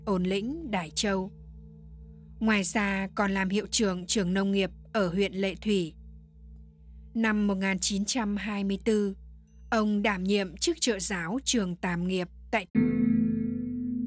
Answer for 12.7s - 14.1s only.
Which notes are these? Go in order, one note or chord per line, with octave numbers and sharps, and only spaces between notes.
G1 F#2 C#3 E3 A3 B3